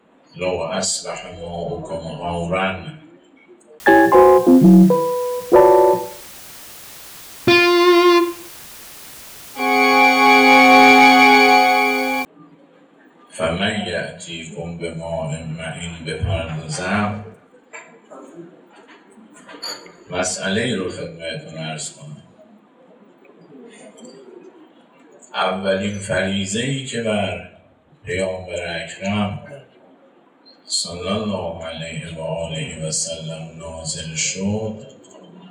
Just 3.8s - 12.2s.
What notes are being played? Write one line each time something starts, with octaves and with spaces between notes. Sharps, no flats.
E4 G4 C#5 G#5 G#6 A6
F#4 B4 C5 G#5 C6
C4 F4
D#3 F#3 E4
B4
F4 F#4 B4 C#5 D5 A5
F4
C4 G#4 F#5 C#6 C#7 D7